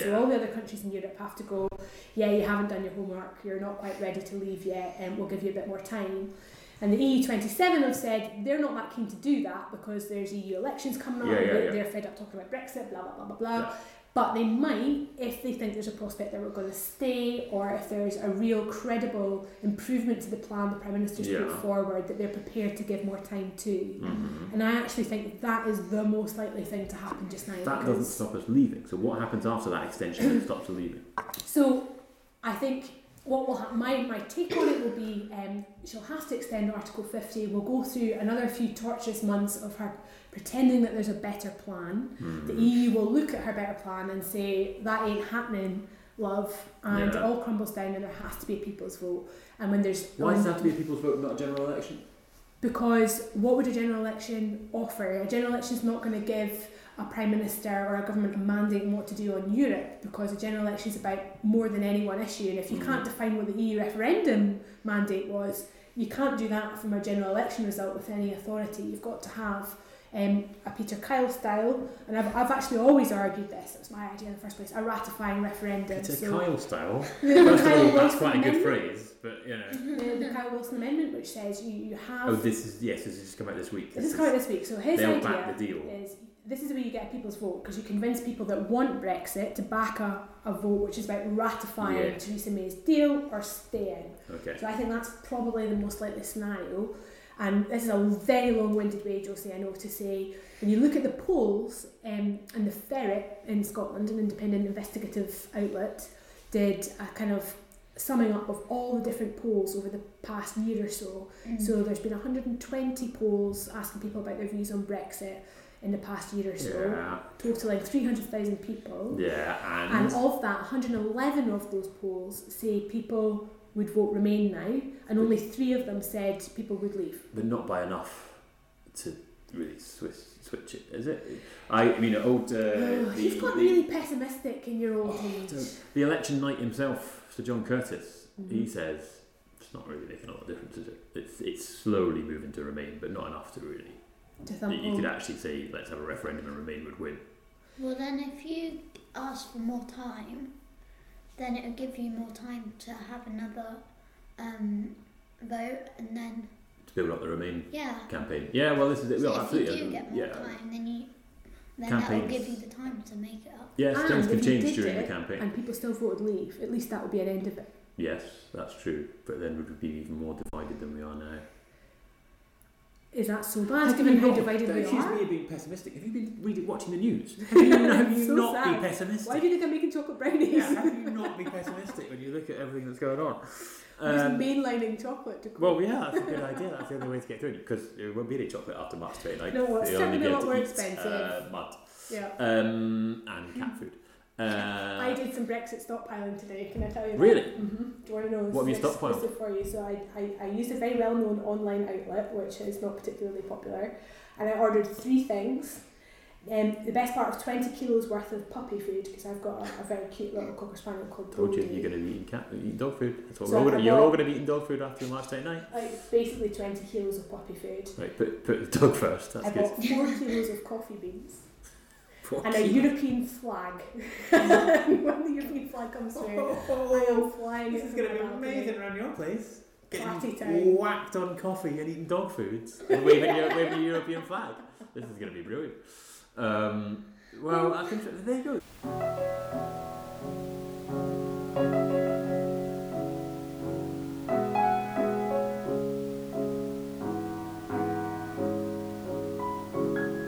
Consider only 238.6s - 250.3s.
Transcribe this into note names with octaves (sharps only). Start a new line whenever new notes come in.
E2 B2 B3
E5
C#5
E2 B2 B3 E5
E2 C#3 F#3
E2 C#3 F#3
C#3 F#3 C#4 C#5
E5
C#5
E5
C#3 F#3 C#4
F#2 C#3 E3 B3 E5
F#2 C#3 E3 B3
B2 G#3 B3 E5
G#5
F#5
B2 G#3 B3 E5
C#5
C#3 G#3 C#4
C#3 G#3 C#4 E5
G#2 E3 B3
G#2 E3 B3
G#2 E3 G#3 C#4
G#2 E3 G#3 C#4
B5
F#2 C#3 E3 G#3 C#4 C#6
G#6